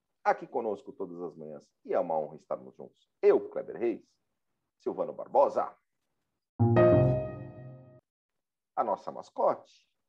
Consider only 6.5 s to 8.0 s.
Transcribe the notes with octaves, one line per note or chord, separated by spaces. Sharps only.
A#2
F3 D#5
C2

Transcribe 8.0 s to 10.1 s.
a nossa mascote,